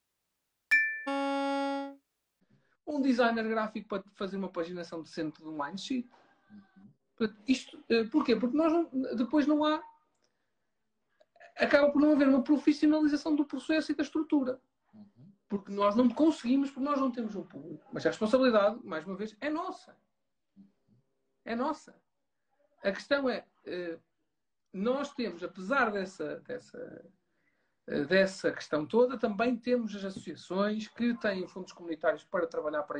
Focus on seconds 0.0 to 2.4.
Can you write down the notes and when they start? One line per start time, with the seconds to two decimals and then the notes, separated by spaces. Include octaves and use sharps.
0.71 A6 D7
1.07 C#4